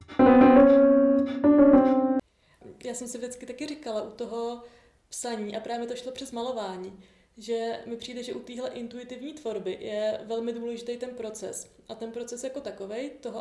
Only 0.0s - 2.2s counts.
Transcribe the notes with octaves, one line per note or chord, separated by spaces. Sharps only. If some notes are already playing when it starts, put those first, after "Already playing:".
C4
B3
C4
C#4
D4
C#4
C4